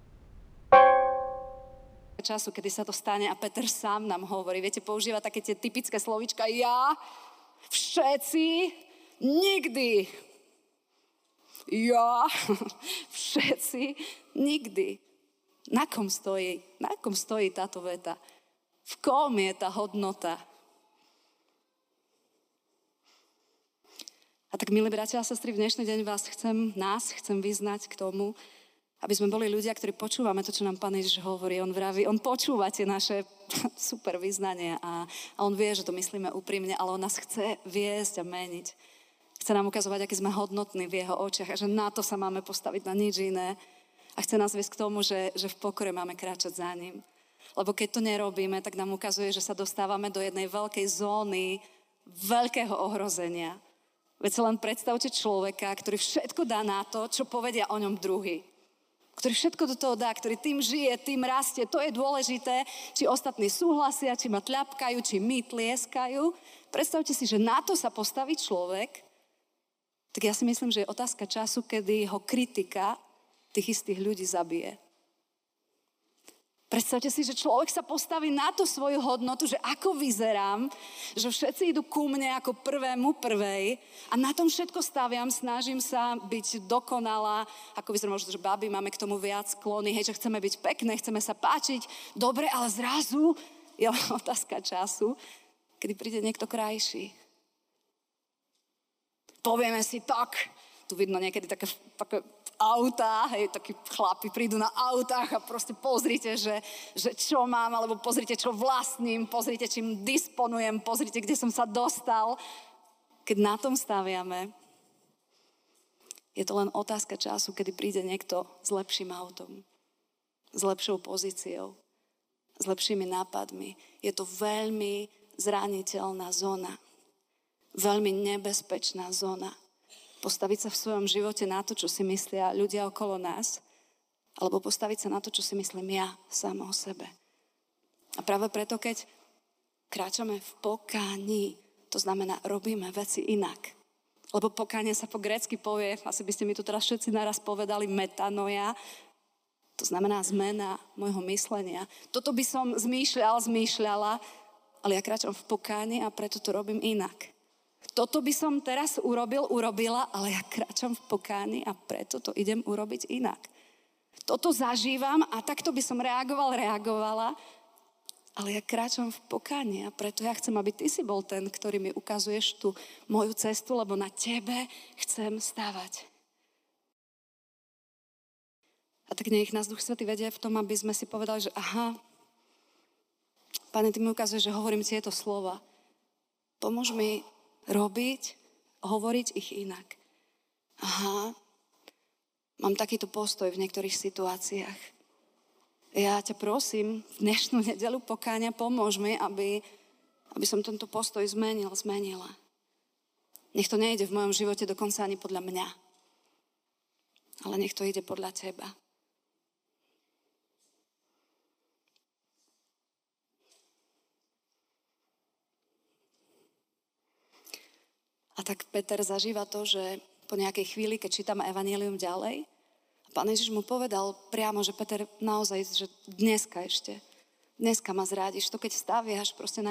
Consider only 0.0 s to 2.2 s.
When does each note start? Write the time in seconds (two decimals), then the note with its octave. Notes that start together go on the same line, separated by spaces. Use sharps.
0.72 C5 C#5 G5 C#6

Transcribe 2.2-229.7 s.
času, kedy sa to stane a Peter sám nám hovorí. Viete, používa také tie typické slovička ja, všetci, nikdy. Ja, všetci, nikdy. Na kom stojí? Na kom stojí táto veta? V kom je tá hodnota? A tak, milí bratia a sestry, v dnešný deň vás chcem, nás chcem vyznať k tomu, aby sme boli ľudia, ktorí počúvame to, čo nám Pán Ježiš hovorí. On vraví, on počúva tie naše super vyznania a, a on vie, že to myslíme úprimne, ale on nás chce viesť a meniť. Chce nám ukazovať, aký sme hodnotní v jeho očiach a že na to sa máme postaviť, na nič iné. A chce nás viesť k tomu, že, že v pokore máme kráčať za ním. Lebo keď to nerobíme, tak nám ukazuje, že sa dostávame do jednej veľkej zóny veľkého ohrozenia. Veď sa len predstavte človeka, ktorý všetko dá na to, čo povedia o ňom druhý ktorý všetko do toho dá, ktorý tým žije, tým rastie. To je dôležité, či ostatní súhlasia, či ma tľapkajú, či my tlieskajú. Predstavte si, že na to sa postaví človek, tak ja si myslím, že je otázka času, kedy ho kritika tých istých ľudí zabije. Predstavte si, že človek sa postaví na tú svoju hodnotu, že ako vyzerám, že všetci idú ku mne ako prvému prvej a na tom všetko staviam, snažím sa byť dokonalá, ako vyzerám, možno, že baby máme k tomu viac sklony, hej, že chceme byť pekné, chceme sa páčiť, dobre, ale zrazu je otázka času, kedy príde niekto krajší. Povieme si tak, tu vidno niekedy také, také autá, hej, takí chlapi prídu na autách a proste pozrite, že, že čo mám, alebo pozrite, čo vlastním, pozrite, čím disponujem, pozrite, kde som sa dostal. Keď na tom staviame, je to len otázka času, kedy príde niekto s lepším autom, s lepšou pozíciou, s lepšími nápadmi. Je to veľmi zraniteľná zóna. Veľmi nebezpečná zóna postaviť sa v svojom živote na to, čo si myslia ľudia okolo nás, alebo postaviť sa na to, čo si myslím ja sama o sebe. A práve preto, keď kráčame v pokáni, to znamená, robíme veci inak. Lebo pokánie sa po grécky povie, asi by ste mi tu teraz všetci naraz povedali, metanoja, to znamená zmena môjho myslenia. Toto by som zmýšľal, zmýšľala, ale ja kráčam v pokáni a preto to robím inak toto by som teraz urobil, urobila, ale ja kráčam v pokáni a preto to idem urobiť inak. Toto zažívam a takto by som reagoval, reagovala, ale ja kráčam v pokáni a preto ja chcem, aby ty si bol ten, ktorý mi ukazuješ tú moju cestu, lebo na tebe chcem stávať. A tak nech nás Duch Svety vedie v tom, aby sme si povedali, že aha, Pane, Ty mi ukazuješ, že hovorím tieto slova. Pomôž mi robiť, hovoriť ich inak. Aha, mám takýto postoj v niektorých situáciách. Ja ťa prosím, v dnešnú nedelu pokáňa pomôž mi, aby, aby som tento postoj zmenil, zmenila. Nech to nejde v mojom živote dokonca ani podľa mňa. Ale nech to ide podľa teba. A tak Peter zažíva to, že po nejakej chvíli, keď čítame Evangelium ďalej, Pán Ježiš mu povedal priamo, že Peter naozaj, že dneska ešte, dneska ma zrádiš. To keď staviaš proste na